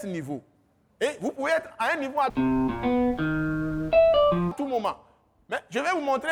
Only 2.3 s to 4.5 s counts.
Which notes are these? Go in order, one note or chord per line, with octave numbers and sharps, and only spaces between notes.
C3
A#2
B3
D#3
E5
D5
F3